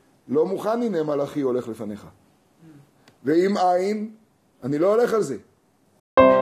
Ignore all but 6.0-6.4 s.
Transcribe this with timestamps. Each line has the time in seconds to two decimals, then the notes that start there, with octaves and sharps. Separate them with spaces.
6.17 C3 G3 C4 C5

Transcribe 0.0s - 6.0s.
לא מוכן הנה מלאכי הולך לפניך. ואם אין, אני לא הולך על זה.